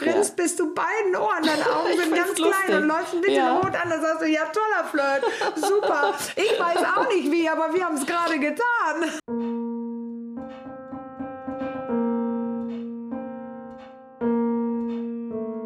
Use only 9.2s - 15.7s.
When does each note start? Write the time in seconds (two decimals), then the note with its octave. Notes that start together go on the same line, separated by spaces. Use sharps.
9.28 A#3
10.37 C4
10.65 C4
10.92 C4
11.19 C4
11.47 C4
11.61 C4
11.74 C4
11.89 A#3
13.11 C4
14.21 A#3
15.31 A3